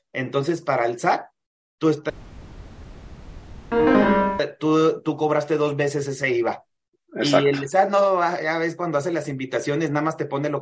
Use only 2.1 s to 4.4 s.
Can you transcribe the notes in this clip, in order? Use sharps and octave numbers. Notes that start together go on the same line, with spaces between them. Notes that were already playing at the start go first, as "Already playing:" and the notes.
A#3
D#3
C4
G#3
G3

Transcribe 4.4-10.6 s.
tú, tú cobraste dos veces ese IVA. Exacto. Y el SAT no, ya ves, cuando hace las invitaciones, nada más te pone lo